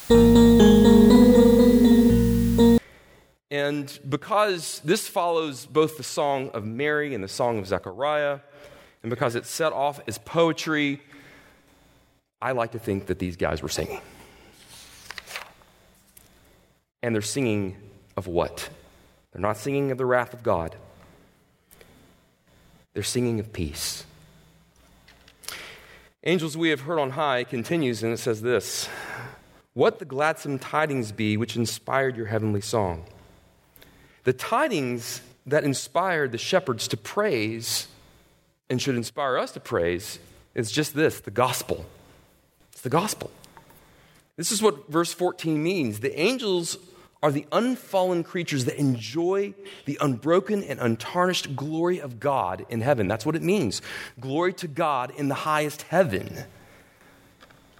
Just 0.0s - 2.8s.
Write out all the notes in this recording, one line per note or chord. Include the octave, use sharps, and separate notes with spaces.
G#1 G#2 E3 A#3 A#4
A#3 A#4
G#3 G#4
A#3 A#4
B3 B4
A#3 A#4
B3 B4
A#3 A#4
A#1 A#2 F#3
A#3 A#4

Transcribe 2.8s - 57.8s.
And because this follows both the song of Mary and the song of Zechariah, and because it's set off as poetry, I like to think that these guys were singing. And they're singing of what? They're not singing of the wrath of God, they're singing of peace. Angels we have heard on high continues and it says this What the gladsome tidings be which inspired your heavenly song. The tidings that inspired the shepherds to praise and should inspire us to praise is just this the gospel. It's the gospel. This is what verse 14 means. The angels are the unfallen creatures that enjoy the unbroken and untarnished glory of God in heaven. That's what it means. Glory to God in the highest heaven